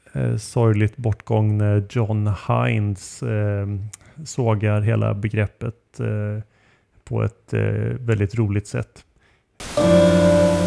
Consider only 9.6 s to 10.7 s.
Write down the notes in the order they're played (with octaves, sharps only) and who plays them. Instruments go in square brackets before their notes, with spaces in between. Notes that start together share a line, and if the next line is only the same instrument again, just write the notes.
[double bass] F#2 F3 [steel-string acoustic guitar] D4 E4 [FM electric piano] D5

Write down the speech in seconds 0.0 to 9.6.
sorgligt bortgångne John Hines sågar hela begreppet på ett väldigt roligt sätt.